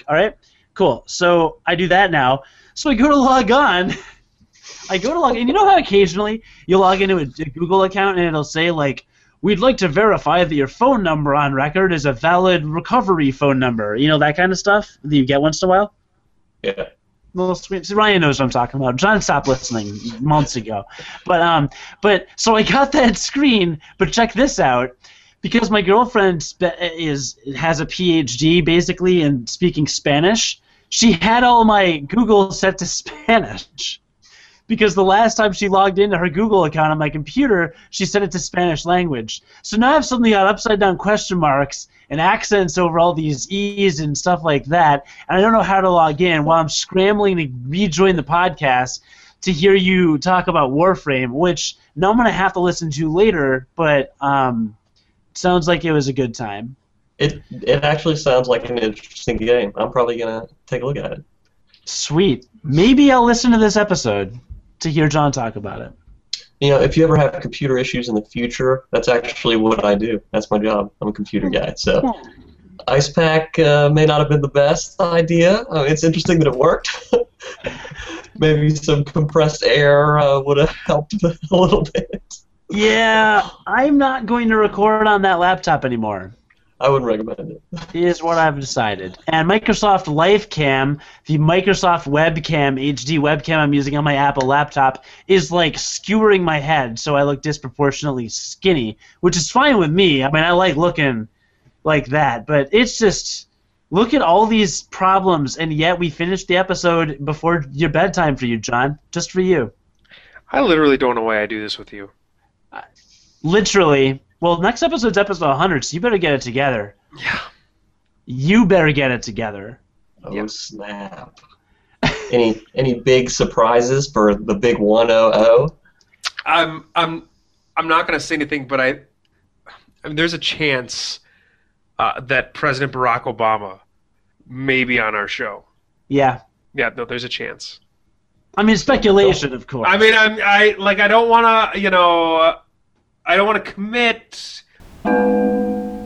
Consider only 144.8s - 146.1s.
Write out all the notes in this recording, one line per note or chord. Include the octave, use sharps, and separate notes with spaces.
G#3 A3 C4 D#4 B4 F#5